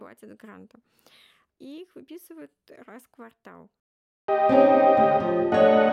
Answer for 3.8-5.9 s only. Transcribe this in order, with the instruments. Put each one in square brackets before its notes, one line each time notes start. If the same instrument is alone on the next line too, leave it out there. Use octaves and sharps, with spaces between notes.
[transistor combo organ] G4 D#5
[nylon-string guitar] C4 C#4 D#4
D2
F3
[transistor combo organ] A3 D#5 F#5 [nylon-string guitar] D4 C#5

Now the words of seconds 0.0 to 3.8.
платят грантом. И их выписывают раз в квартал.